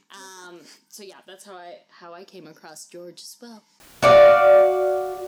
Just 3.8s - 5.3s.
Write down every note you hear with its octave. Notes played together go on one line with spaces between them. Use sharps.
F#4 D5 F5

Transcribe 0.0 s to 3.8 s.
Um, so yeah, that's how I how I came across George as well.